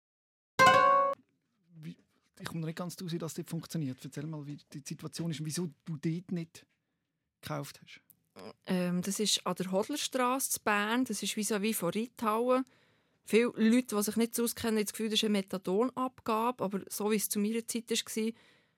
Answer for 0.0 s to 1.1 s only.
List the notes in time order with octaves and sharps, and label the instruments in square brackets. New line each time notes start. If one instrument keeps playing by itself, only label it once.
[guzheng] C5
F#5
C#5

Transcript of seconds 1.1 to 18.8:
Wie, ich komme noch nicht ganz raus, wie das funktioniert. Erzähl mal, wie die Situation ist und wieso du dort nicht gekauft hast. Ähm, das ist an der Hodlerstraße in Bern. Das ist vis-à-vis von Reithauen. Viele Leute, die sich nicht so auskennen, haben das Gefühl, das ist eine Methadonabgabe. Aber so wie es zu meiner Zeit war,